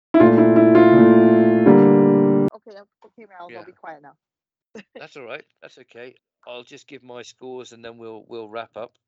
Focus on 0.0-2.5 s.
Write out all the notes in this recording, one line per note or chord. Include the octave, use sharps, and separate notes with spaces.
E4
A#2 A3 F4
E4
E4
F4
A#2 A3
D3 G3 A#3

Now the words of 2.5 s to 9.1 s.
Okay, okay, Mal, Yeah. I'll be quiet now. That's all right. That's okay. I'll just give my scores and then we'll we'll wrap up.